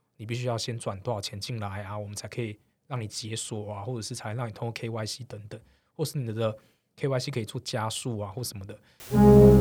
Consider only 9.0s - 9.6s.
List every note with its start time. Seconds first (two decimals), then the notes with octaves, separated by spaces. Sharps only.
9.14 C2 C3 G#3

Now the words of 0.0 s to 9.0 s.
你必须要先转多少钱进来啊，我们才可以让你解锁啊，或者是才让你通过 KYC 等等，或是你的 KYC 可以做加速啊，或什么的。